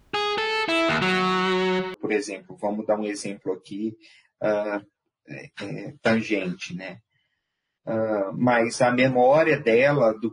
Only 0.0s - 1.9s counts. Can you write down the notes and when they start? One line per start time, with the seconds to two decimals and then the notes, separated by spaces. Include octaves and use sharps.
0.14 G#4
0.38 A4
0.69 E4
0.88 D#2
1.02 F#3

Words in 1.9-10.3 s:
por exemplo, vamos dar um exemplo aqui uh, é, tangente, né? Uh, mas a memória dela do